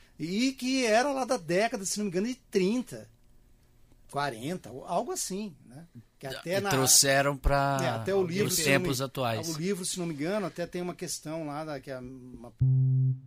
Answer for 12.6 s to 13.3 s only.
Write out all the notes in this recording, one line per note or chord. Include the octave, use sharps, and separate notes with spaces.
C3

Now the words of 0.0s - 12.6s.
E que era lá da década, se não me engano, de 30. 40, algo assim, né? Que até na, trouxeram para é, até o livro, os tempos me, atuais. O livro, se não me engano, até tem uma questão lá da, que a, uma,